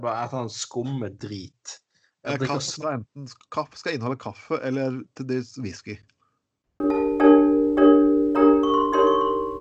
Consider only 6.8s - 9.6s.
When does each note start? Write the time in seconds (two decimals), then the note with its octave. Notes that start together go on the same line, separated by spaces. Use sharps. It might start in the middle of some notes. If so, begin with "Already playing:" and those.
Already playing: D4 G4 A#4 C#5
6.90 A5
7.20 D4 G4 A#4 C#5 A5
7.77 D4 G4 A#4 C#5
8.35 D4 G4 A#4 C#5 A#5
8.63 C#6
8.74 C6
8.92 D#4 G4 A#4 C#5 C6
9.07 C#6
9.21 C6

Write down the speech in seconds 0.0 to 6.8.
bare et eller annet skummet drit. Eh, Kaffe skal enten kaffe skal inneholde kaffe eller til dels whisky.